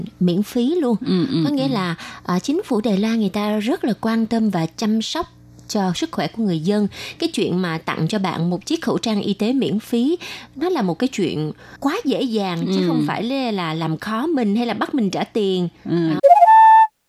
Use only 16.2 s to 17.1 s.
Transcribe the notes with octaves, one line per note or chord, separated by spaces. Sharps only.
C#5
F5
G#5
F5
A5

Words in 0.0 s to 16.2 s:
miễn phí luôn. Ừ, ừ, có nghĩa là à, chính phủ Đài Loan người ta rất là quan tâm và chăm sóc cho sức khỏe của người dân cái chuyện mà tặng cho bạn một chiếc khẩu trang y tế miễn phí nó là một cái chuyện quá dễ dàng chứ Ừ. không phải là, là làm khó mình hay là bắt mình trả tiền Ừ, Đó.